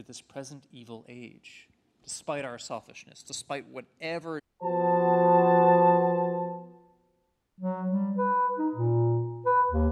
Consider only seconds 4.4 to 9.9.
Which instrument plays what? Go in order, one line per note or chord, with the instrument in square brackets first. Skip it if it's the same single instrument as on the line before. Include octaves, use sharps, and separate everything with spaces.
[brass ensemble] F3 B3 F#4 C5 A5
[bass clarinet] F#3
G3
B4
D#4
A#2
B4
D#2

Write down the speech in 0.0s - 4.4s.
this present evil age, despite our selfishness, despite whatever